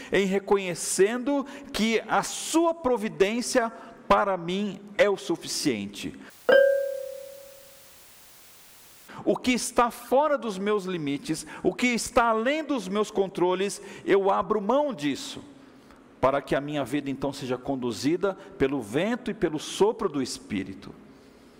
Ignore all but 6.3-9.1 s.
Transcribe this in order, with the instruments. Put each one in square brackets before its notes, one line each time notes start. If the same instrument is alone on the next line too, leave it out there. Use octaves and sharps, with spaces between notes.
[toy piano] C5 C#5